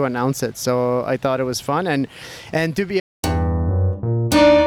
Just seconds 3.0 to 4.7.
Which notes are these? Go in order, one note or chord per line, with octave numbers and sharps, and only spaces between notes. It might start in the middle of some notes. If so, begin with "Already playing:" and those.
E2 G2
F#2
A#2
D#2 D4 D#4 D5